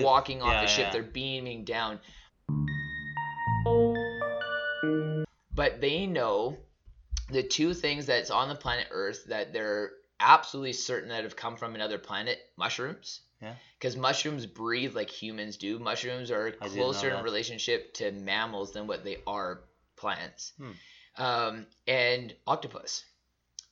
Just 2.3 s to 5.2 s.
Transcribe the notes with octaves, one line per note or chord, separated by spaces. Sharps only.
D2
A#6
A#5
A1
A#3
A6
D5
F#6
D#3